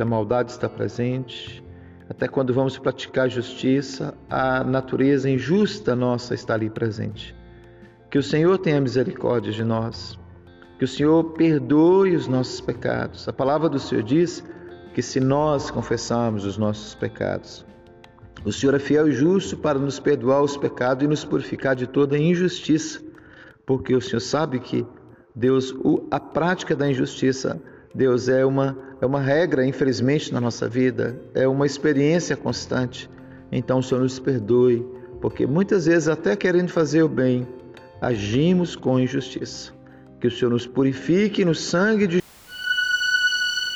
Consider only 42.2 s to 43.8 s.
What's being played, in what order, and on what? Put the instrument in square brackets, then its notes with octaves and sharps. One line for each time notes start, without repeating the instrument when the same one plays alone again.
[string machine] F#6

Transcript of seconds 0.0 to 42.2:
a maldade está presente. Até quando vamos praticar justiça, a natureza injusta nossa está ali presente. Que o Senhor tenha misericórdia de nós. Que o Senhor perdoe os nossos pecados. A palavra do Senhor diz que se nós confessarmos os nossos pecados, O Senhor é fiel e justo para nos perdoar os pecados e nos purificar de toda injustiça, porque o Senhor sabe que Deus, a prática da injustiça, Deus é uma é uma regra, infelizmente, na nossa vida, é uma experiência constante. Então, o Senhor nos perdoe, porque muitas vezes, até querendo fazer o bem, agimos com injustiça. Que o Senhor nos purifique no sangue de